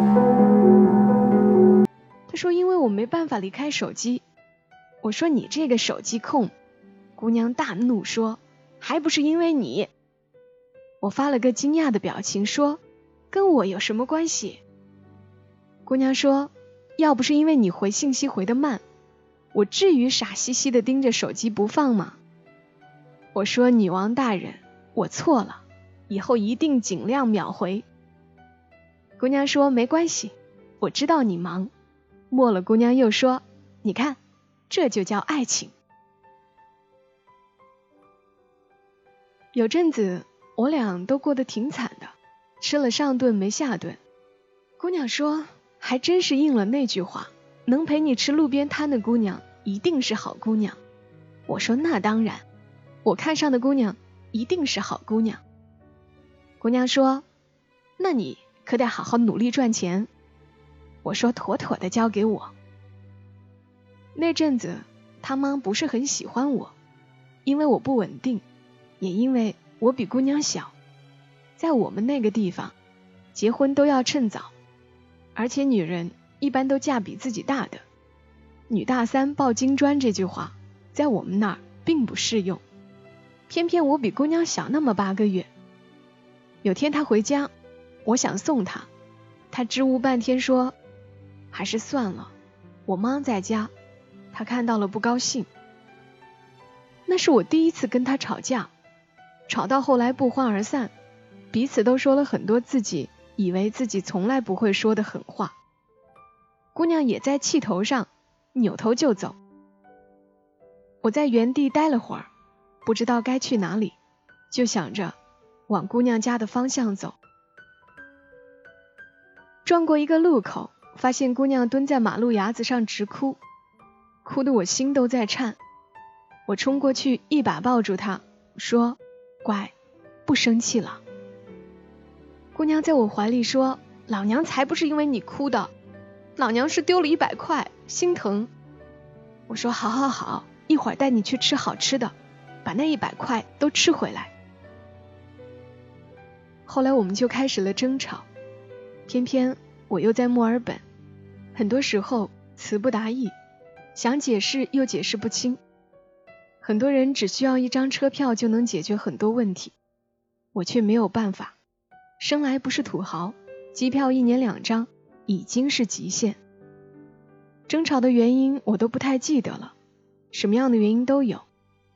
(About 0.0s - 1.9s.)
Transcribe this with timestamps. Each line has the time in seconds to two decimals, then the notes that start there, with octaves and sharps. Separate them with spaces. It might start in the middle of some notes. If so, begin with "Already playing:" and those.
Already playing: C#2
0.16 B3
0.38 G#3
0.62 B2
0.85 C#2
1.09 B3
1.31 G#3
1.54 B2